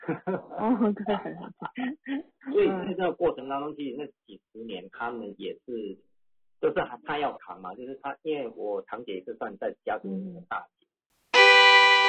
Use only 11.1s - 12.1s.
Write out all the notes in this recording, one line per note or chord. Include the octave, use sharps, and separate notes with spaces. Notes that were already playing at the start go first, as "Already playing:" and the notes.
G4 B4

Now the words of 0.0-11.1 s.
哦，对，所以在这个过程当中，其实那几十年他们也是，就是他他要扛嘛，就是他因为我堂姐也是算在家族里面的大姐，